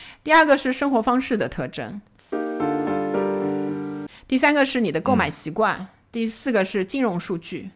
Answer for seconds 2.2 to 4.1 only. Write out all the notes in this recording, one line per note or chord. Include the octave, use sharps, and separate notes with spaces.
A#3 D#4 G4
D3 F4 A4
G3 F4 A4
G3 G4 A#4
D3
D3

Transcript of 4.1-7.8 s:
第三个是你的购买习惯，第四个是金融数据。